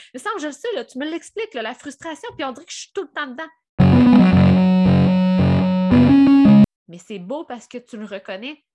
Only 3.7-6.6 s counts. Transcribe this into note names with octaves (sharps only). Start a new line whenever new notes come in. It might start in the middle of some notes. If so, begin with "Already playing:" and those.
F#2 C#3 F#3
B3
B3
G#3
F#3
F#2 C#3 F#3
F#2 C#3
F#2 C#3
F#2 C#3 B3
C#4
C#4
C#3 G#3